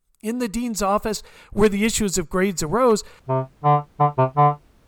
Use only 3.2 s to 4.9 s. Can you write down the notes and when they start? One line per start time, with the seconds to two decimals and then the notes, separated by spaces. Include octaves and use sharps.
3.28 C3
3.64 D3
4.00 D3
4.18 C3
4.37 D3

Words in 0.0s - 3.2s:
In the dean's office, where the issues of grades arose,